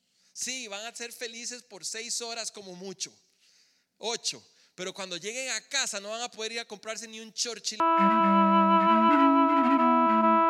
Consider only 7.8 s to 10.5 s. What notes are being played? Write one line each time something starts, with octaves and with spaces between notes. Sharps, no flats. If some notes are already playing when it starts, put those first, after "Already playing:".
Already playing: E4
G3
A3
G3
G3
A3
D4
C#4
D4
C#4
B3
C#4
B3 E4
A3
E4